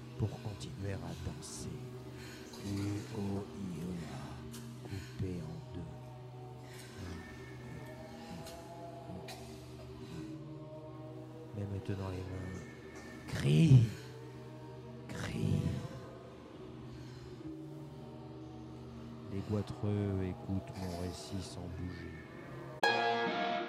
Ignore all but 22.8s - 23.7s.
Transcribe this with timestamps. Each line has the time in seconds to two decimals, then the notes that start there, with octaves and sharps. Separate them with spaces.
22.83 F4 A#4 G#5
23.27 D#4 F4